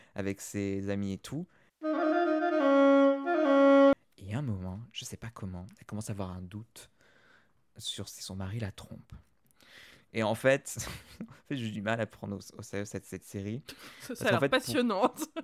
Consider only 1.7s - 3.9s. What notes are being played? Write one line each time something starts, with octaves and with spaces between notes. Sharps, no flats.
D#4
C#4
F4
D#4
F4
D#4
F4
D#4
C#4
F4
D#4
C#4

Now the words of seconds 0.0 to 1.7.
avec ses amis et tout.